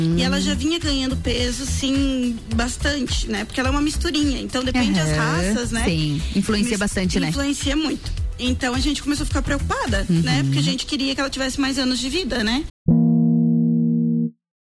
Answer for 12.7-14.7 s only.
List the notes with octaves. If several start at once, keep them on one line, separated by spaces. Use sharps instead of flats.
E3 A#3